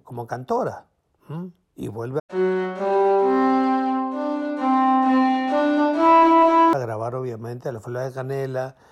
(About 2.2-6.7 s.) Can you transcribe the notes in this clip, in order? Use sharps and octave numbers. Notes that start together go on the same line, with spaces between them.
F#3
G3
C4
D4
C4
C4
D4
E4
E4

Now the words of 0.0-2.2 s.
como cantora y vuelve